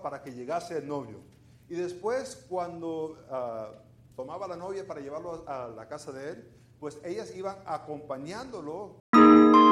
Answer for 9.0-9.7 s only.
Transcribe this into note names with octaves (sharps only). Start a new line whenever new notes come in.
A#3 D#4 G#4 D#6
C6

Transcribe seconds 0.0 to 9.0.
para que llegase el novio. Y después, cuando ah, tomaba la novia para llevarlo a la casa de él, pues ellas iban acompañándolo